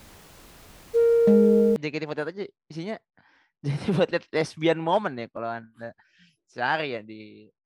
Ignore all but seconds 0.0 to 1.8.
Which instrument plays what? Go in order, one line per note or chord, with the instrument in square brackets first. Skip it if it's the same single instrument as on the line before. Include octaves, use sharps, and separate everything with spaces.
[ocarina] A#4
[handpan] G#3